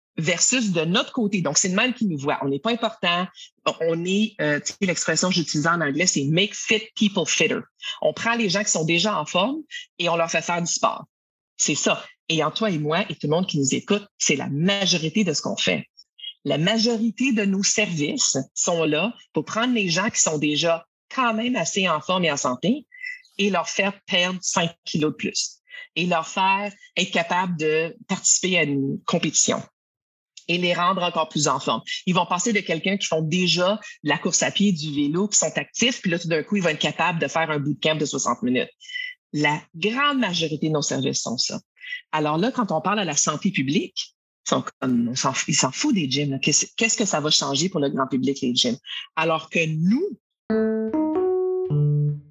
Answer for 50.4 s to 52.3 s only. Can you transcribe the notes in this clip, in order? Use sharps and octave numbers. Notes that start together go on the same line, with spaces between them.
A3
D#4
F#4
D3